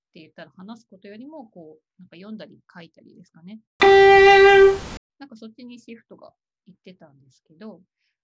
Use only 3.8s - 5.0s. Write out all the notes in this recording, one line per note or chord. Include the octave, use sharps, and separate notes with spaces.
G4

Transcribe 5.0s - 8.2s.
なんかそっちにシフトが行ってたんですけど、